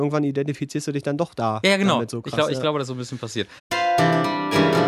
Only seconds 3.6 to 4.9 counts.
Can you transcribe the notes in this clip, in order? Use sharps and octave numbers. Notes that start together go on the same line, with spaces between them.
F4 B4 C5 F5
C3 E3 D4
D4
G3
G2 C#3 E3 G#3 A#4 G#5
B2 F3 D4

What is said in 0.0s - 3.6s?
irgendwann identifizierst du dich dann doch da. Ja, genau. So ich, krass, glaub, ich ja. glaube, dass so ein bisschen passiert.